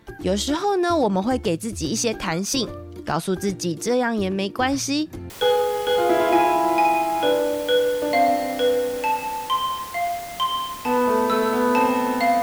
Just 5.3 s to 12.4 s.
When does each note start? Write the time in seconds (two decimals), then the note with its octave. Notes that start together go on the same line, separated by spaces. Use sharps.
5.41 G#4 B4
5.87 G#4 B4
5.98 F4
6.09 E4
6.20 F4
6.32 E4 G#5
6.78 G#5
7.23 D4 B4
7.69 B4
8.02 D4
8.13 C4 F5
8.59 B4
9.04 A5
9.50 C6
9.94 F5
10.40 C6
10.85 B3 A5
11.07 A3
11.30 A3 E6
11.53 B3
11.75 C4 A5
12.21 F5